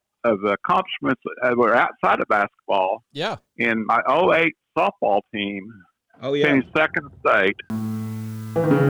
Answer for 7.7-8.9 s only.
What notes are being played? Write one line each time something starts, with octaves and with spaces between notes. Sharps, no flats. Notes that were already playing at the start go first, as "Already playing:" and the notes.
Already playing: A2
E3
D#3
C#3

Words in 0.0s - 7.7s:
of accomplishments that were outside of basketball Yeah. in my 08 softball team? Oh yeah, finished second state.